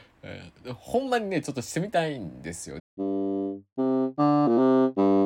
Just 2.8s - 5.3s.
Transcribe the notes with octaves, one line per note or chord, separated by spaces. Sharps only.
G2
C3
D3
A#2
C3
G2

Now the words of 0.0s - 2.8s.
えほんまにねちょっとしてみたいんですよ。